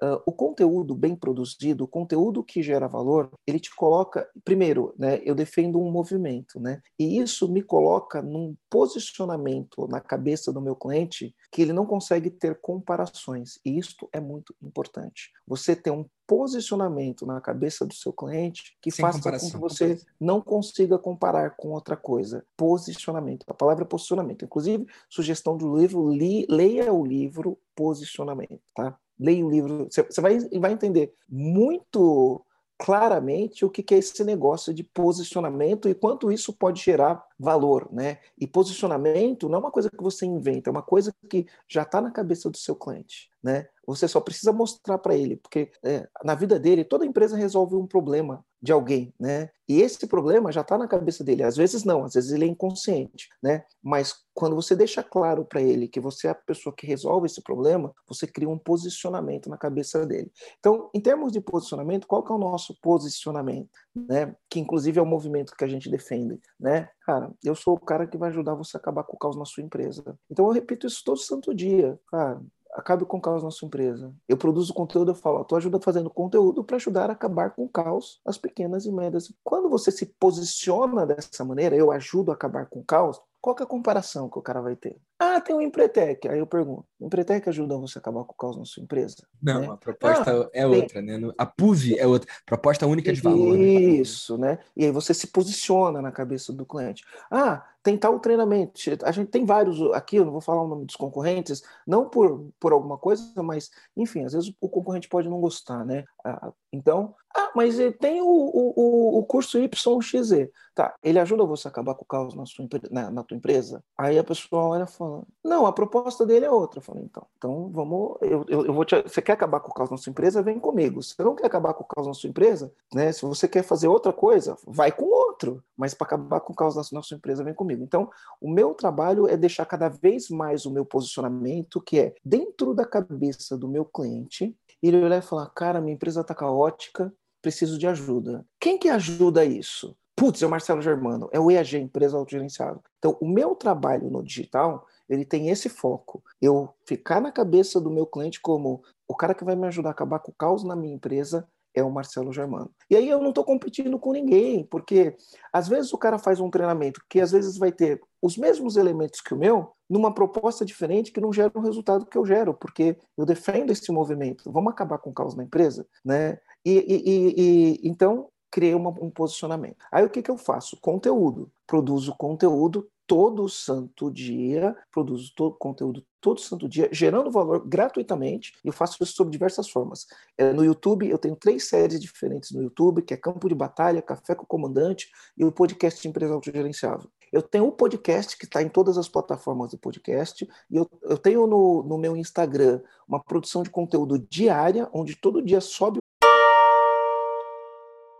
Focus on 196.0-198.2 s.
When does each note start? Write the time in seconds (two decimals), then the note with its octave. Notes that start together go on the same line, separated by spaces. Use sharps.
196.22 A#4 D5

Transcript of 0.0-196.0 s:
Uh, o conteúdo bem produzido, o conteúdo que gera valor, ele te coloca, primeiro, né, eu defendo um movimento, né, e isso me coloca num posicionamento na cabeça do meu cliente que ele não consegue ter comparações, e isto é muito importante. Você ter um posicionamento na cabeça do seu cliente que Sem faça comparação. com que você não consiga comparar com outra coisa. Posicionamento. A palavra é posicionamento. Inclusive, sugestão do livro, li, leia o livro Posicionamento, tá? Leia o livro, você vai, vai entender muito claramente o que é esse negócio de posicionamento e quanto isso pode gerar valor, né? E posicionamento não é uma coisa que você inventa, é uma coisa que já está na cabeça do seu cliente, né? Você só precisa mostrar para ele, porque é, na vida dele toda empresa resolve um problema de alguém, né? E esse problema já está na cabeça dele. Às vezes não, às vezes ele é inconsciente, né? Mas quando você deixa claro para ele que você é a pessoa que resolve esse problema, você cria um posicionamento na cabeça dele. Então, em termos de posicionamento, qual que é o nosso posicionamento, né? Que inclusive é o movimento que a gente defende, né? Cara, eu sou o cara que vai ajudar você a acabar com o caos na sua empresa. Então eu repito isso todo santo dia, cara acabe com o caos na sua empresa. Eu produzo conteúdo, eu falo, tu ajuda fazendo conteúdo para ajudar a acabar com o caos as pequenas e médias. Quando você se posiciona dessa maneira, eu ajudo a acabar com o caos, qual é a comparação que o cara vai ter? Ah, tem um Empretec. Aí eu pergunto: o Empretec ajuda você a acabar com o caos na sua empresa? Não, né? a proposta ah, é outra, tem... né? A PUV é outra. Proposta única de valor. Né? Isso, né? E aí você se posiciona na cabeça do cliente. Ah, tem tal treinamento. A gente tem vários aqui, eu não vou falar o nome dos concorrentes, não por, por alguma coisa, mas, enfim, às vezes o concorrente pode não gostar, né? Ah, então, ah, mas tem o, o, o curso YXZ. Tá, ele ajuda você a acabar com o caos na, sua, na, na tua empresa? Aí a pessoa olha e fala, não, a proposta dele é outra. Eu falei, então, então vamos, eu, eu, eu vou te, você quer acabar com o caos na sua empresa? Vem comigo. Se você não quer acabar com o caos na sua empresa, né, se você quer fazer outra coisa, vai com outro. Mas para acabar com o caos na sua empresa, vem comigo. Então, o meu trabalho é deixar cada vez mais o meu posicionamento, que é dentro da cabeça do meu cliente, ele olhar e falar, cara, minha empresa está caótica, preciso de ajuda. Quem que ajuda isso? Putz, é o Marcelo Germano, é o EAG, empresa autogerenciável. Então, o meu trabalho no digital, ele tem esse foco. Eu ficar na cabeça do meu cliente como o cara que vai me ajudar a acabar com o caos na minha empresa é o Marcelo Germano. E aí eu não estou competindo com ninguém, porque às vezes o cara faz um treinamento que às vezes vai ter os mesmos elementos que o meu, numa proposta diferente que não gera o resultado que eu gero, porque eu defendo esse movimento. Vamos acabar com o caos na empresa, né? E, e, e então criei uma, um posicionamento. Aí o que, que eu faço? Conteúdo. Produzo conteúdo todo santo dia, produzo todo conteúdo todo santo dia, gerando valor gratuitamente, e eu faço isso sob diversas formas. É, no YouTube, eu tenho três séries diferentes no YouTube, que é Campo de Batalha, Café com o Comandante e o podcast Empresa Autogerenciável. Eu tenho o um podcast que está em todas as plataformas do podcast, e eu, eu tenho no, no meu Instagram uma produção de conteúdo diária, onde todo dia sobe